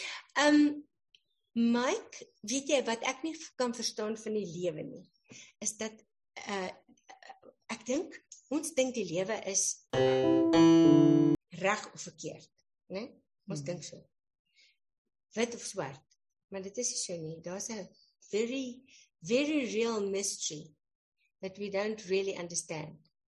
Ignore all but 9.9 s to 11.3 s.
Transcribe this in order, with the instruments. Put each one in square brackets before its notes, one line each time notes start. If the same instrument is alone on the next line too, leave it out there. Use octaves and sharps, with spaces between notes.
[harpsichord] C3 [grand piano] B4
[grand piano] E4
[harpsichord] E3 [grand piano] E4
[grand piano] D3